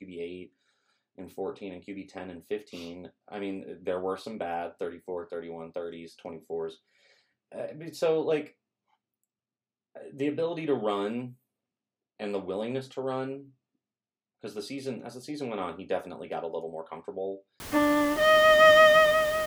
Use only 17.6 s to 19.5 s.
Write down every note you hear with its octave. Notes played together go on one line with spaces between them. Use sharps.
D4
D#5